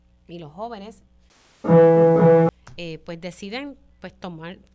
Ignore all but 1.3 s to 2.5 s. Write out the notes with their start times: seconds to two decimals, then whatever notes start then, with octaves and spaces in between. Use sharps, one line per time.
1.66 E3
2.16 E3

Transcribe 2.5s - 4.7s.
eh, pues deciden pues tomar